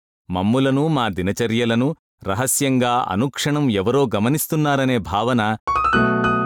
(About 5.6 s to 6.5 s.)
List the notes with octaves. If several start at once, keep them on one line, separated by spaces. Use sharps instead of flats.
C#6
D#6
E6
B2 F#3 A3 D#6 F#6
D#6 F#6